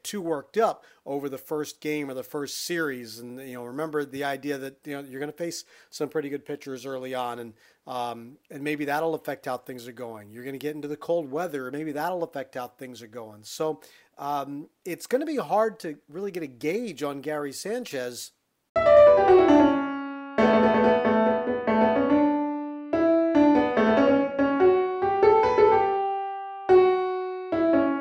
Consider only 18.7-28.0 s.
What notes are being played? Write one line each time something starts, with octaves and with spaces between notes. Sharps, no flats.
E5
D5
D5
B4
G4
F#4
E4
D4
C#4
A3
B3
A3
B3
A3
B3
A3
B3
B3
A3
B3
C#4
D4
E4
D4
B3
A3
B3
C#4
C#4
C#4
F#4
G4
A4
B4
A4
G4
F#4
E4
C#4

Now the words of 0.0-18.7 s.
too worked up over the first game or the first series. And you know, remember the idea that you know you're going to face some pretty good pitchers early on, and um, and maybe that'll affect how things are going. You're going to get into the cold weather, maybe that'll affect how things are going. So um, it's going to be hard to really get a gauge on Gary Sanchez